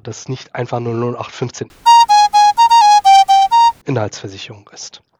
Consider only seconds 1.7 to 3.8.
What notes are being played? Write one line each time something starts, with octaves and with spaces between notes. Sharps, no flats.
A#5
G#5
G#5
A#5
A#5
G#5
G5
G5
A#5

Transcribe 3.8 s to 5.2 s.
Inhaltsversicherung ist.